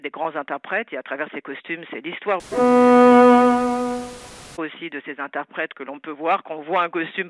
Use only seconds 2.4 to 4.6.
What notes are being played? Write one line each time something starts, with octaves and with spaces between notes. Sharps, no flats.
B3